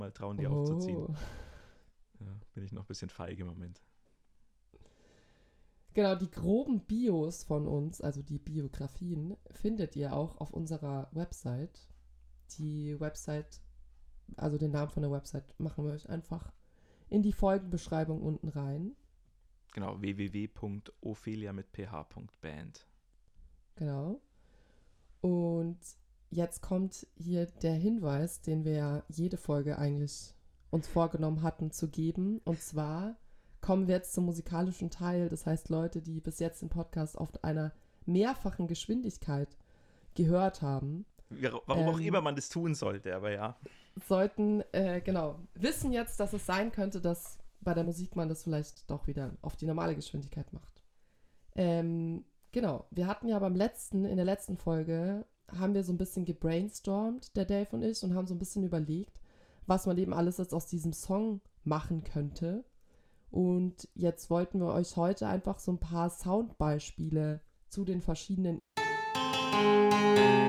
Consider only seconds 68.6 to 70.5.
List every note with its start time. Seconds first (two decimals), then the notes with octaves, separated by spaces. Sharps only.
68.77 A4
69.15 C4
69.33 C4
69.52 G#3
69.91 G#3
70.16 C3